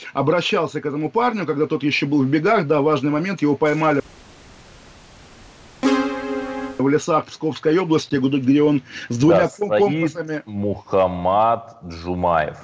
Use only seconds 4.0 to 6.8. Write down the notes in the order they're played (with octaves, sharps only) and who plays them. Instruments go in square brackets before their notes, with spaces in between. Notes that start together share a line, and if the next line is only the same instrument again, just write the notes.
[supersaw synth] C4 C#4 G#4 C5